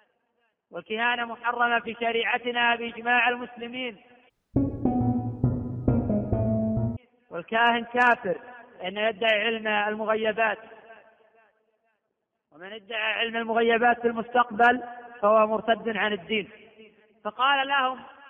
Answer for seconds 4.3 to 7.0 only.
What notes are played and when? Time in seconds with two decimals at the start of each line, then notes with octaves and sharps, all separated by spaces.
4.56 B2 C#4
4.85 B3
5.00 A#2
5.43 B2
5.88 B2 A#3
6.09 G#3
6.32 A2 A3
6.76 A#2